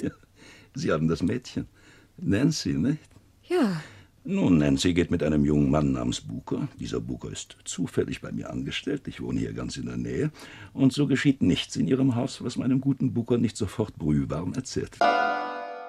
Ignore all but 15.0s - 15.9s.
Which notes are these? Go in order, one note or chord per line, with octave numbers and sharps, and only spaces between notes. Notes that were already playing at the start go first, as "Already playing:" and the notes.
B3 D4 F5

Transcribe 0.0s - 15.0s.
Ja. Sie haben das Mädchen. Nancy, nicht? Ja. Nun, Nancy geht mit einem jungen Mann namens Booker. Dieser Booker ist zufällig bei mir angestellt. Ich wohne hier ganz in der Nähe. Und so geschieht nichts in ihrem Haus, was meinem guten Booker nicht sofort brühwarm erzählt